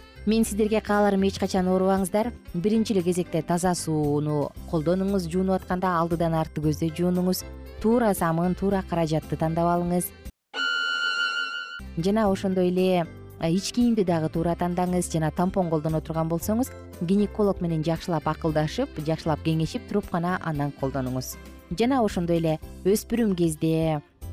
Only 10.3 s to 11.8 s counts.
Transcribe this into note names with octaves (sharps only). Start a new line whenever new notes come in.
F6 F#6